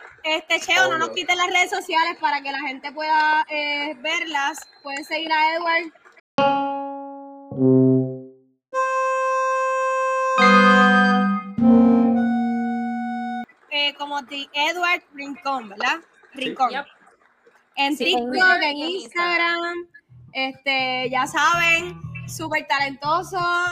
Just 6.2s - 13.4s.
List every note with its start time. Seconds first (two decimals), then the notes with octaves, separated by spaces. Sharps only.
6.38 C#4
7.58 C3
8.73 C5
10.38 G3 B3 D#6 G6 C7
11.58 F#2 A#3 C4
12.15 F#5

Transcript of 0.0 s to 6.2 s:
Este Cheo, no nos quiten las redes sociales para que la gente pueda eh, verlas. Pueden seguir a Edward